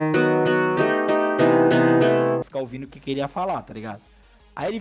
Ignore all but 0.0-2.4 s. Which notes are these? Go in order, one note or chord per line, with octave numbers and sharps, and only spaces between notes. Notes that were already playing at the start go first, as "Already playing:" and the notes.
Already playing: D#3 D#4
F#3 B3 F#4
F#3 B3 F#4
A3 D#4 G4
A3 D#4 G4
C3 E3 B3 D#4
C3 E3 B3 D#4
E3 A3 E4